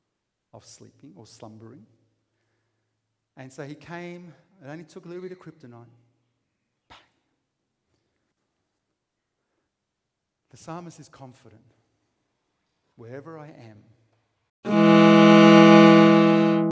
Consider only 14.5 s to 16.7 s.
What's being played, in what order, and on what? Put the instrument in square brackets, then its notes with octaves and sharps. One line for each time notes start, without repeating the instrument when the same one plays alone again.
[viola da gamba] E3 G#3